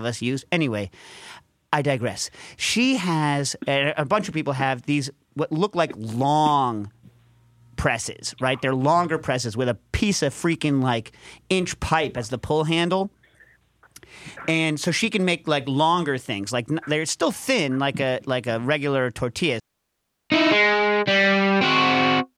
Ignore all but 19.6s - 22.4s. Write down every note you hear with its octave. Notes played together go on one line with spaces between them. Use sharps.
D#4 E4
G#3
G3
C4 F#4